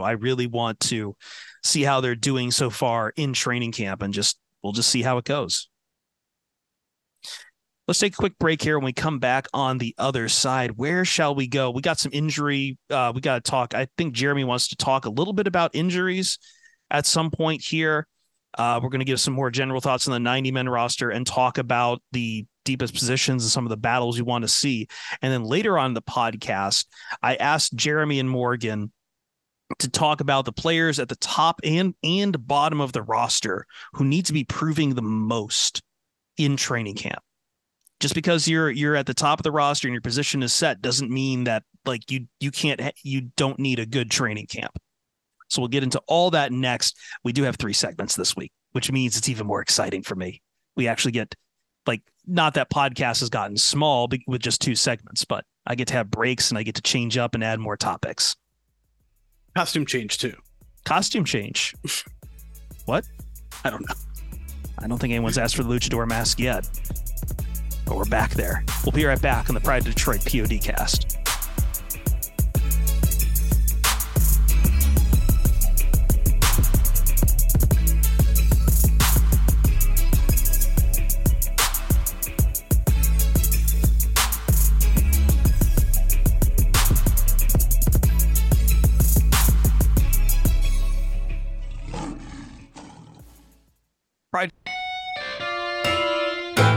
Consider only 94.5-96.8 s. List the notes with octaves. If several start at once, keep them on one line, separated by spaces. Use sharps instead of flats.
F#5
C5 D5
F4 D5
E4 C7 F7
D#2 A2 E3 B4 G5 F6